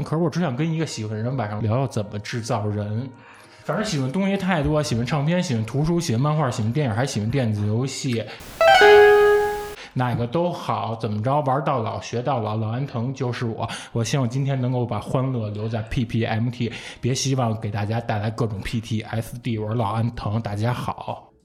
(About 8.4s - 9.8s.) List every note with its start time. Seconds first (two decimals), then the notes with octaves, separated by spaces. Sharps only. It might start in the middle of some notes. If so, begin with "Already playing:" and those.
8.61 E5
8.68 G5
8.74 F#5
8.81 G#4